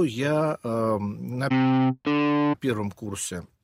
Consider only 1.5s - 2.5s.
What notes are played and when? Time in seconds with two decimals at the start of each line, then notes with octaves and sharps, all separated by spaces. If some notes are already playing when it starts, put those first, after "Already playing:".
Already playing: C3
2.07 D3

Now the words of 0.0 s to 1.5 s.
я э, на